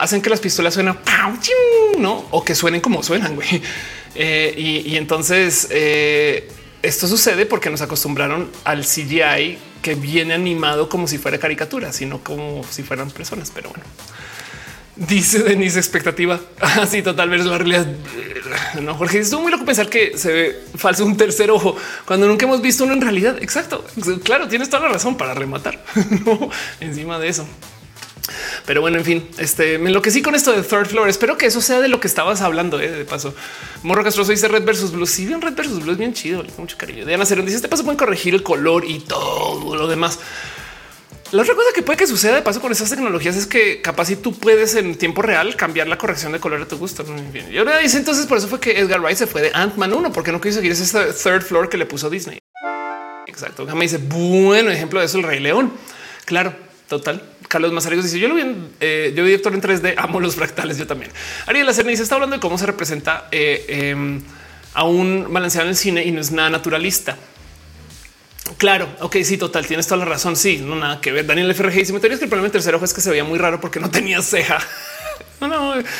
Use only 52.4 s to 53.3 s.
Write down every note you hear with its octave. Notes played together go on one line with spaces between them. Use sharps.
F#5
D4 F4 A4 F5
G5
F#5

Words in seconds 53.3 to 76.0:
Exacto. Me dice bueno ejemplo de eso el Rey León. Claro, total. Carlos Mazariegos dice yo lo vi en, eh, yo vi director en 3D, amo los fractales. Yo también. Ariel Lacerna dice está hablando de cómo se representa eh, em, a un balanceado en el cine y no es nada naturalista. Claro, ok, sí, total, tienes toda la razón. Sí, no nada que ver. Daniel FRG dice: Me teoría es que el problema del tercer ojo es que se veía muy raro porque no tenía ceja. no, no,